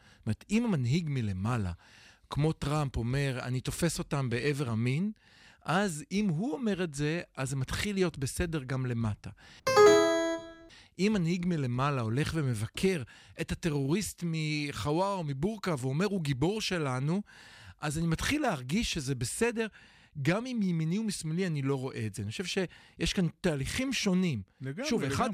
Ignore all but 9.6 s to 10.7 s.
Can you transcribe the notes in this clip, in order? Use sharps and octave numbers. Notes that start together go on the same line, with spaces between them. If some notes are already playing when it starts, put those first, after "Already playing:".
C5
G#4
E4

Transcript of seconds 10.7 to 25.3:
אם מנהיג מלמעלה הולך ומבקר את הטרוריסט מחווארה או מבורקה ואומר, הוא גיבור שלנו, אז אני מתחיל להרגיש שזה בסדר, גם אם מימיני ומשמאלי אני לא רואה את זה. אני חושב שיש כאן תהליכים שונים. לגמרי, שוב, אחד לגמרי.